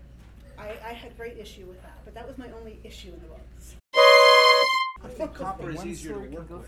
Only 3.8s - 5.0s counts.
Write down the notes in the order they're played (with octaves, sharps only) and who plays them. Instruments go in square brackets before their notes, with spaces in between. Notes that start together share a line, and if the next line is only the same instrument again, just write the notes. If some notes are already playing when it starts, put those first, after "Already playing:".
[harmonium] B4 C#5 D#5 [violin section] C6